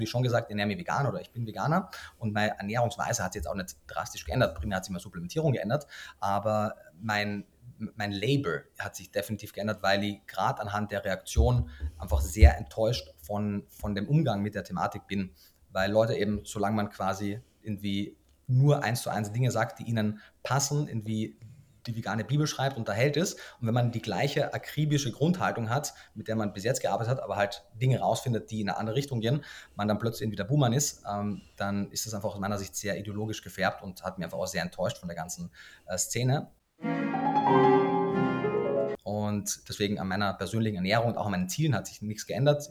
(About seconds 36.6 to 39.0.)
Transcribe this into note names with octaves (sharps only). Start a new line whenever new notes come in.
E3 A#3 C#4
G5
G#5
G#5
C#3 F3 C4 G4 A#5
C6
G#5
G5
E2 C3 G3 C4 F4
G#4
A#4
C#5
E5